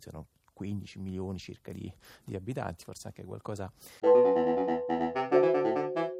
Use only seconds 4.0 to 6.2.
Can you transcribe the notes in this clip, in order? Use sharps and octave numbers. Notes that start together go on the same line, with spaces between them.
A2 B4 E5 A5 C6
B2
F#2
E2
E2
F#2
E2
E2
E2
C3
D3 F#4 C5 E5
E3
D3
A2
D3
E3